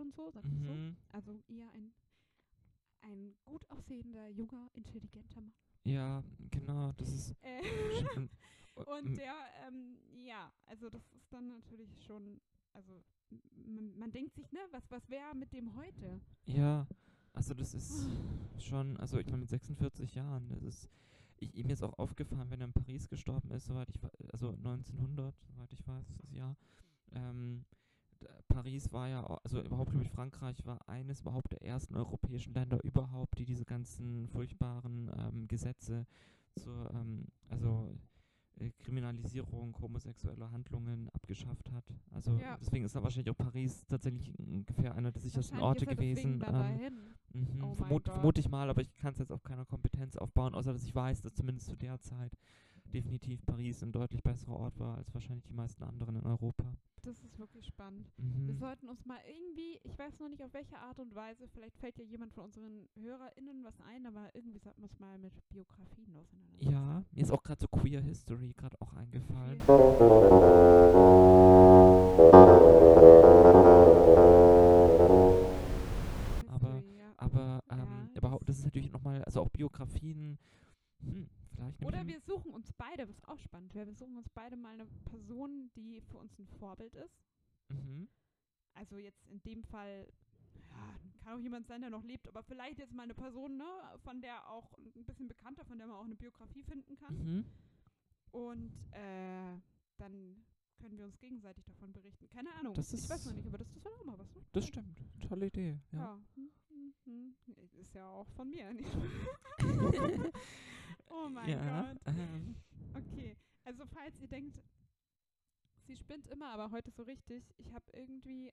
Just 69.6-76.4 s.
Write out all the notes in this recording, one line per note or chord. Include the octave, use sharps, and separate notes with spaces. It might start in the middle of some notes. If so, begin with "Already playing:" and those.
C#3
C3
A#2
A2
G2
F#2
F2
F#2
E2
F#2
F2
E2
E2
F2
E2
F2
F2
F#2
F2
E2
F2
E2
F2
E2
F2
F#2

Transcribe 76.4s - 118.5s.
Queer aber History, ja. aber Ja, ähm, das- überhaupt, das ist natürlich nochmal, also auch Biografien, hm, vielleicht Oder wir suchen uns beide, was auch spannend wäre, wir suchen uns beide mal eine Person, die für uns ein Vorbild ist. mhm. Also jetzt in dem Fall, ja, kann auch jemand sein, der noch lebt, aber vielleicht jetzt mal eine Person, ne, von der auch ein bisschen bekannter, von der man auch eine Biografie finden kann. Mhm. Und äh, dann können wir uns gegenseitig davon berichten. Keine Ahnung. Das ich weiß ist- noch nicht, aber das, wäre auch mal was. Ne? Das stimmt, tolle Idee. Ja. Ja. Hm, hm, hm. Ist ja auch von mir. oh mein ja, Gott. ähm, Okay, also falls ihr denkt, sie spinnt immer, aber heute so richtig, ich habe irgendwie,